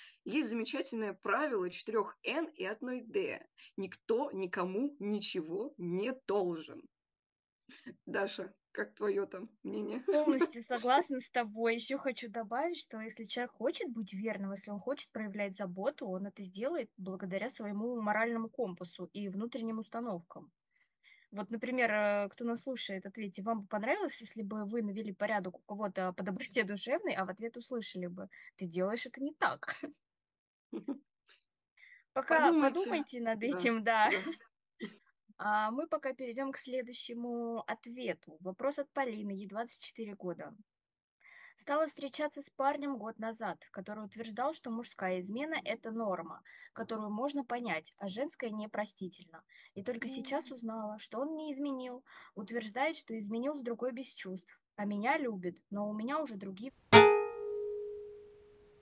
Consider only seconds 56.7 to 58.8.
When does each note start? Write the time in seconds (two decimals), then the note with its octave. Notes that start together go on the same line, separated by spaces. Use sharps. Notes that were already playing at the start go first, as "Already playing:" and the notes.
56.93 G#4 A#4 F#5 G#5 A5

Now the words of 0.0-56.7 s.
Есть замечательное правило четырех Н и одной Д. Никто никому ничего не должен. Даша, как твое там мнение? Полностью согласна с тобой. Еще хочу добавить, что если человек хочет быть верным, если он хочет проявлять заботу, он это сделает благодаря своему моральному компасу и внутренним установкам. Вот, например, э, кто нас слушает, ответьте, вам бы понравилось, если бы вы навели порядок у кого-то по доброте душевной, а в ответ услышали бы, ты делаешь это не так. Пока подумайте, подумайте над этим, да. да. А мы пока перейдем к следующему ответу. Вопрос от Полины, ей 24 года. Стала встречаться с парнем год назад, который утверждал, что мужская измена– это норма, которую можно понять, а женская непростительно. И только сейчас узнала, что он не изменил, утверждает, что изменил с другой без чувств, а меня любит, но у меня уже другие